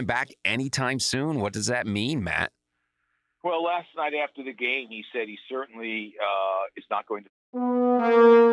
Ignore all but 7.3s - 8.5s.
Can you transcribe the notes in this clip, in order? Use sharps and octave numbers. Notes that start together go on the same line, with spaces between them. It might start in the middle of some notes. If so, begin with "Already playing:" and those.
B3
A#3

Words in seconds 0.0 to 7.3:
back anytime soon. What does that mean, Matt? Well, last night after the game, he said he certainly uh, is not going to